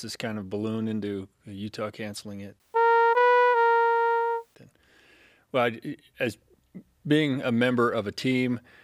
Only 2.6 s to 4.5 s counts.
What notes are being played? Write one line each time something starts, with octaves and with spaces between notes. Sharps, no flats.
A#4
B4
A#4